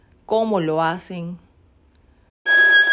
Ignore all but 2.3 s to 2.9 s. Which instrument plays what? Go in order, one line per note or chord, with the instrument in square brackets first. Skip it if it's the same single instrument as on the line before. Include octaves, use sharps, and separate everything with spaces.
[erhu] G#6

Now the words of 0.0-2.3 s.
cómo lo hacen,